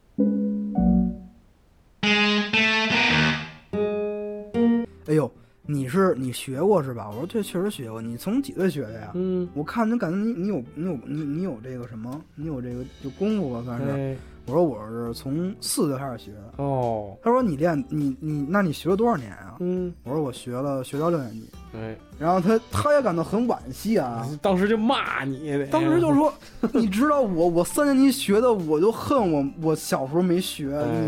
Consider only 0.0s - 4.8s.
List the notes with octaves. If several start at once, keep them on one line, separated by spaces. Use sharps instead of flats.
G#3 C#4 B4
A#1 F3 F#3 A#3 D5 F#5
G#3
A3
B3 A#4
D#2
G#3
A#3